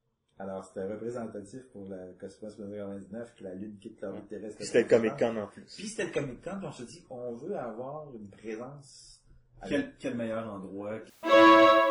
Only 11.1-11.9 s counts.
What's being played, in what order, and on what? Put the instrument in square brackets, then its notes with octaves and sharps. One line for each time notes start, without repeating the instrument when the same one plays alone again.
[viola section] E4 C#5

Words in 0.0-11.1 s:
alors c'était représentatif pour la Cosmos 1999 que la Lune quitte l'orbite terrestre. C'était le Comic Con en plus. Puis c'était le Comic Con, puis on se dit on veut avoir une présence. avec- Quel, quel meilleur endroit que...